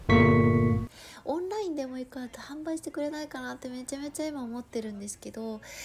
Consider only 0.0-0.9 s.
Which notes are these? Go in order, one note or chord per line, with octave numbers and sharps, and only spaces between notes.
G1 A#2 A3 A#3 C#6 B6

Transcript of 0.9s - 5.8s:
オンラインでもいいから販売してくれないかなってめちゃめちゃ今思ってるんですけど